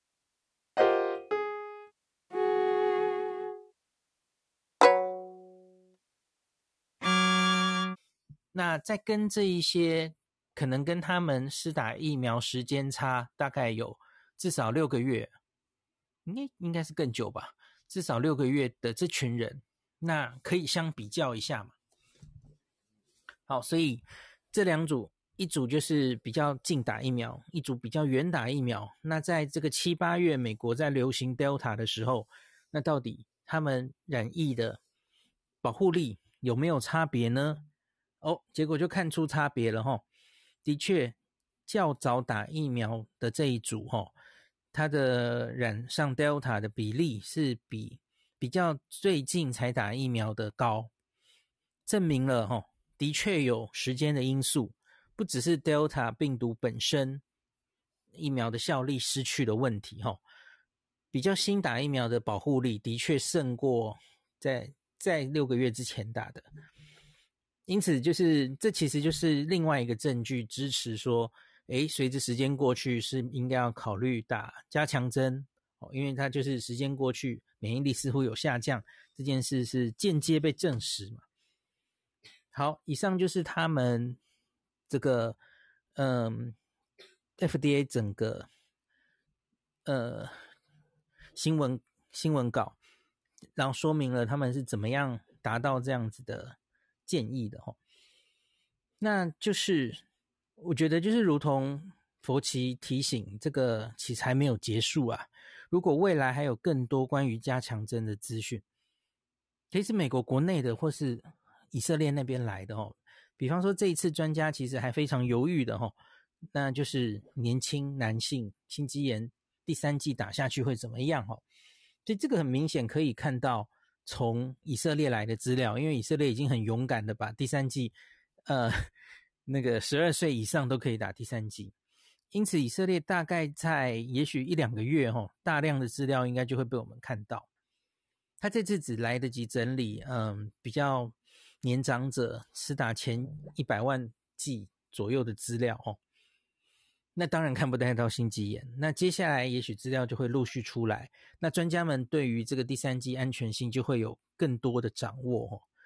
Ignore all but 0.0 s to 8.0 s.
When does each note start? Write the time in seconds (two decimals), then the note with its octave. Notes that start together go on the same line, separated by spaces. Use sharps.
0.77 F4 G4 A#4 C5 D#5 F#5
1.31 G#4
2.33 F#4 G#4
4.81 F#3 B4 C#5
7.02 F#3 D6 F6 G#6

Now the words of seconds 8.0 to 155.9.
那在跟这一些可能跟他们施打疫苗时间差大概有至少六个月，应该应该是更久吧，至少六个月的这群人。那可以相比较一下嘛？好，所以这两组，一组就是比较近打疫苗，一组比较远打疫苗。那在这个七八月，美国在流行 Delta 的时候，那到底他们染疫的保护力有没有差别呢？哦，结果就看出差别了哈。的确，较早打疫苗的这一组哈，它的染上 Delta 的比例是比。比较最近才打疫苗的高，证明了哈，的确有时间的因素，不只是 Delta 病毒本身 疫苗的效力失去的问题哈。比较新打疫苗的保护力的确胜过在在六个月之前打的，因此就是这其实就是另外一个证据支持说，诶，随着时间过去是应该要考虑打加强针。哦，因为它就是时间过去，免疫力似乎有下降，这件事是间接被证实嘛。好，以上就是他们这个嗯，FDA 整个 呃新闻新闻稿，然后说明了他们是怎么样达到这样子的建议的哈。那就是我觉得就是如同。佛奇提醒，这个其实还没有结束啊！如果未来还有更多关于加强针的资讯，其实美国国内的或是以色列那边来的哦。比方说这一次专家其实还非常犹豫的哦，那就是年轻男性心肌炎第三季打下去会怎么样哦？所以这个很明显可以看到从以色列来的资料，因为以色列已经很勇敢的把第三剂，呃，那个十二岁以上都可以打第三剂。因此，以色列大概在也许一两个月，吼，大量的资料应该就会被我们看到。他这次只来得及整理，嗯，比较年长者施打前一百万剂左右的资料，哦，那当然看不太到心肌炎。那接下来也许资料就会陆续出来，那专家们对于这个第三剂安全性就会有更多的掌握，哦，